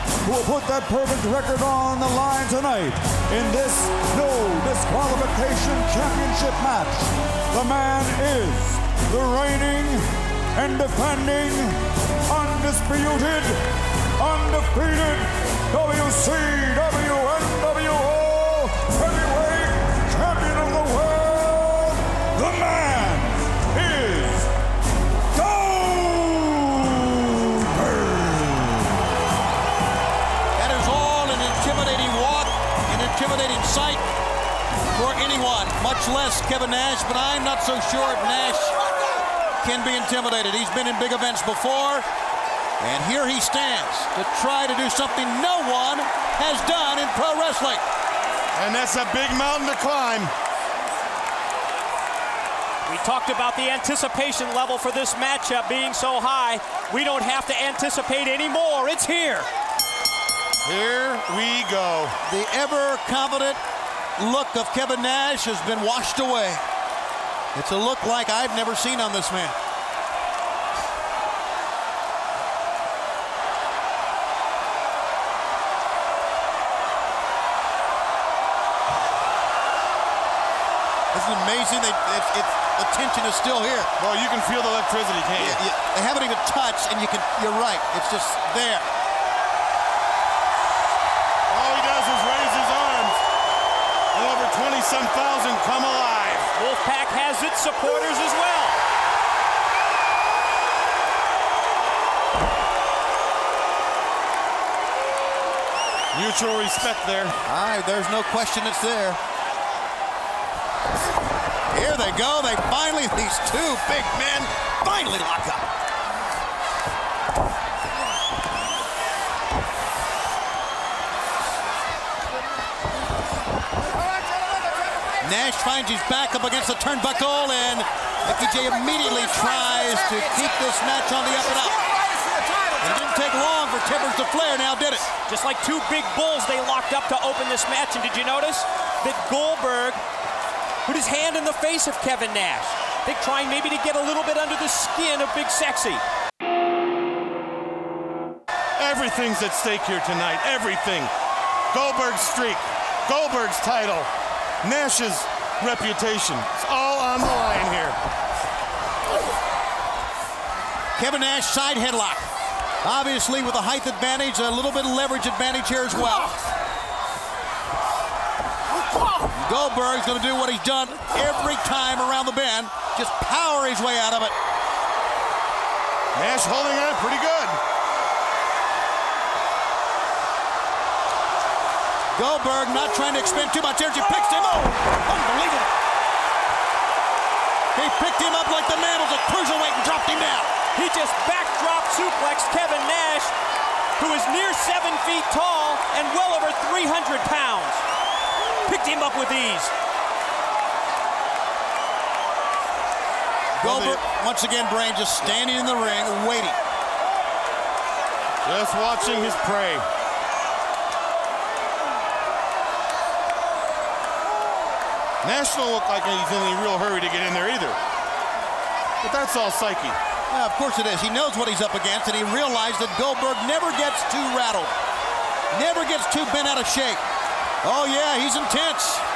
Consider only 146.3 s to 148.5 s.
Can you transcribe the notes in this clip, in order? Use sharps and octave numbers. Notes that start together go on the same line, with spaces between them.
E2 F4